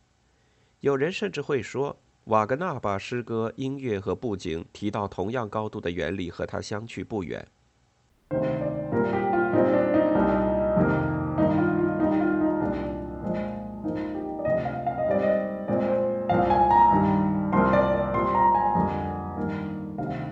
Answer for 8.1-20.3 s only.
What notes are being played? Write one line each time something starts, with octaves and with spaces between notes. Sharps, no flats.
D2 C3 D#3 C5
D5
A#2 G3 A#3 A#4
G4
F4
A#2 G3 C4 D#4
D4
D#4
C2 A#2 G3
F2 C3 D#3 A#3
G2 D#3 A#3 D#4
F4
F4
D#2 D#3 G3 D#4
F4
D#4
C2 A#2 G3 D4
A#2 F3 G#3
G#2 F3 A#3 D#4
G4
D5
D2 C3 F3 D#5
F5
F5
D#5
G#2 G3 C4 D5
D#5
A#2 G#3 C4 D5
C5
C2 A#2 F3 F5
G#5
A#5
G2 D#3 G3
C2 C3 F3 A#3 C6
D5
D5
A#2 G3 C4 C6
A#5
G#5
F2 D3 G3 A#3
G2 D#3 A#3
D2 C3 D#3 F5